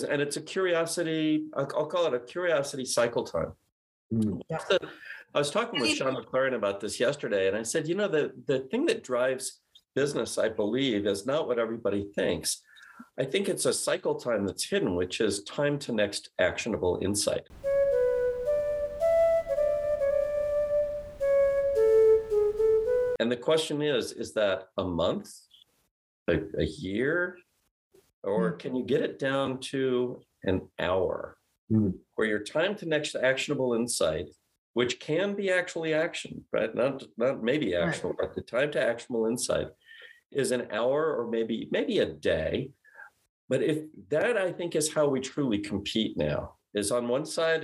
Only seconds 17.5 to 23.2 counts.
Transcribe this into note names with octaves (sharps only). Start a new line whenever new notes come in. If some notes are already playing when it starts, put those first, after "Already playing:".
C#5
B4
D5
E5
C#5
D5
C#5
D5
C#5
A4
G#4
A4
B4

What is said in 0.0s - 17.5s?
And it's a curiosity, I'll I'll call it a curiosity cycle time. Mm. Yeah. So, I was talking with Sean McLaren about this yesterday, and I said, you know, the, the thing that drives business, I believe, is not what everybody thinks. I think it's a cycle time that's hidden, which is time to next actionable insight.